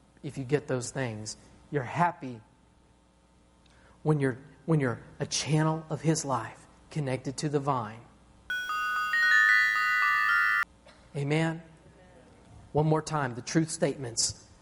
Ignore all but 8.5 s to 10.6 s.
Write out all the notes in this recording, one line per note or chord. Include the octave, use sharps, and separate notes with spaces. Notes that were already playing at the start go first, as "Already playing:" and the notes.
Already playing: F#6
D#6
D#6
A#6
F#6
A6
F#6 B6
D#6
D6
F6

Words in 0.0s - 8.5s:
if you get those things. You're happy when you're when you're a channel of His life connected to the vine.